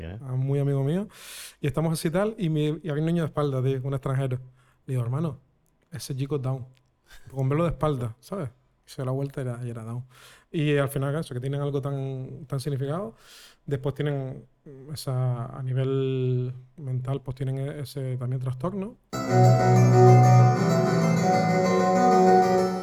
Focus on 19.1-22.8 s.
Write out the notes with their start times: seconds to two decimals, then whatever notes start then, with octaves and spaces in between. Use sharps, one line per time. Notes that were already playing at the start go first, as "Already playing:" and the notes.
19.13 C2 E5
19.28 B2 F#3
19.44 C2 E5
19.59 B2 F#3
19.76 B1 D5
19.92 B2 F#3
20.06 B1 C5
20.23 B2 F#3 D5
20.39 D2
20.55 C3 E3 G3
20.69 D2 E5
20.86 C3 E3 G3
21.02 A1 C5
21.16 G2 B4
21.22 F#3
21.32 A1 D4
21.49 G2 F#3
21.64 F#2 C4
21.79 F#3
21.95 F#2 B3
22.11 F#3 A3
22.26 G2 F#4
22.42 F#3 G4
22.58 A4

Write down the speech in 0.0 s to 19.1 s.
¿eh? Ah, muy amigo mío. Y estamos así tal, y, mi, y había un niño de espalda, tío, un extranjero. Le digo, hermano, ese chico es down. Con verlo de espalda, ¿sabes? Se la vuelta y era, y era down. Y al final, eso, que tienen algo tan, tan significado. Después tienen esa, a nivel mental, pues tienen ese también trastorno.